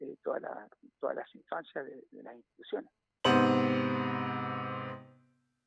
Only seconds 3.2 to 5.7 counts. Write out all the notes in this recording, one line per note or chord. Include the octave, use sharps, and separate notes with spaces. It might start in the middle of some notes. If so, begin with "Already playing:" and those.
G#2 C3 B3 C5 F#7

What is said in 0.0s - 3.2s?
toda la, todas las infancias de las instituciones.